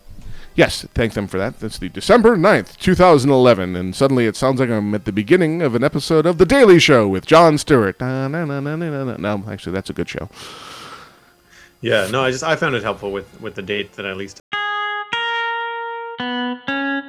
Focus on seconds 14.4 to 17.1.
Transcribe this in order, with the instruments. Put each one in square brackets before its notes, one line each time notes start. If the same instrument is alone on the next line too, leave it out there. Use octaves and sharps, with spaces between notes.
[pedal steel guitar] G#4
A#4
B3
C#4